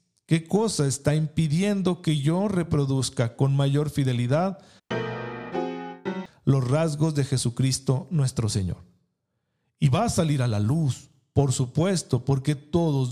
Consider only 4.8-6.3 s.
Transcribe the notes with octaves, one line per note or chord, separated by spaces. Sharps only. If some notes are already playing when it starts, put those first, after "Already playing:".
A#1 B2 A3 A#4 G6 F#7
F3 C4 F#4 G#4
F#3 G3